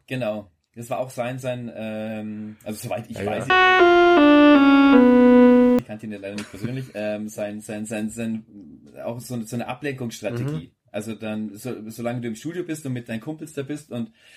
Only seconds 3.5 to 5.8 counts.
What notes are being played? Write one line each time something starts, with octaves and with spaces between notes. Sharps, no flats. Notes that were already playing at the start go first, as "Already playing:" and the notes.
Already playing: F#4
F4
D4
C#4
B3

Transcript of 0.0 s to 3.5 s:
Genau. Das war auch sein, sein, ähm, also soweit ich ja, weiß, ja.